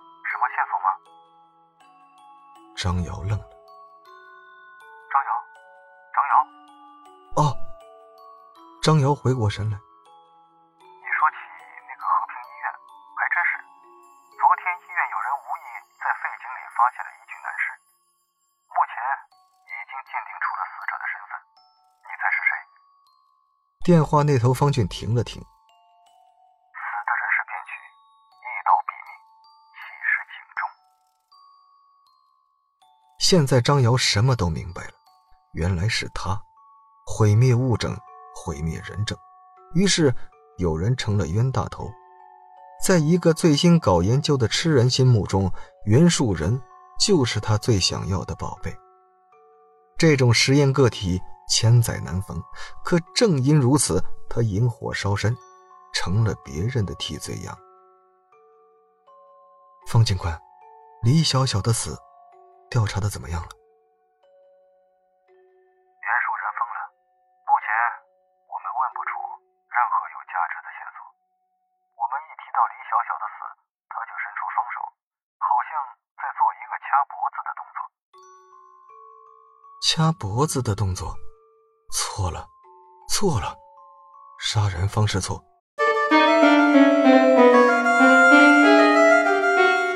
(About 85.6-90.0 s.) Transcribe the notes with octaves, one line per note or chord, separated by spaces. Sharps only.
A4 D5
D5
D#4 D5
E5
D4 F5
F5
C#4 E5
C4
B3 D#5
C#5
F5
F5
C4
D4
G#4 E5
D#5
E5
F5
G4 F5
F5
F#4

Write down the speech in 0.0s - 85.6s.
什么线索吗？张瑶愣了。张瑶回过神来。你说起那个和平医院，还真是。昨天医院有人无意在废井里发现了一具男尸，目前已经鉴定出了死者的身份。你猜是谁？电话那头，方俊停了停。现在张瑶什么都明白了，原来是他毁灭物证，毁灭人证，于是有人成了冤大头。在一个最新搞研究的痴人心目中，袁树人就是他最想要的宝贝。这种实验个体千载难逢，可正因如此，他引火烧身，成了别人的替罪羊。方警官，李小小的死。调查的怎么样了？掐脖子的动作，错了，错了，杀人方式错，